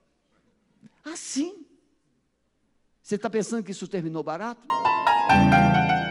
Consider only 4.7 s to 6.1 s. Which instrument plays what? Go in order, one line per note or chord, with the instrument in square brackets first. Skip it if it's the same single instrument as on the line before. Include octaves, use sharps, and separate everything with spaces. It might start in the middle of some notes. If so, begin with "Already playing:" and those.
Already playing: [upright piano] A#5 C6
A5 B5
G#5 A#5
[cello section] E2 C#3 E3 G3 [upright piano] G5 A5
[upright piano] F5 G5
F#5
F#5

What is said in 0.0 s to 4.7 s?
Assim. Você está pensando que isso terminou barato?